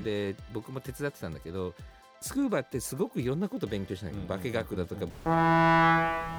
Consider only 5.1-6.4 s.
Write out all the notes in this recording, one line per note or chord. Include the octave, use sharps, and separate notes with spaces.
E3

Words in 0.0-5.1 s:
で僕も手伝ってたんだけどスクーバってすごくいろんなこと勉強しなきゃうん。化学だとかうん。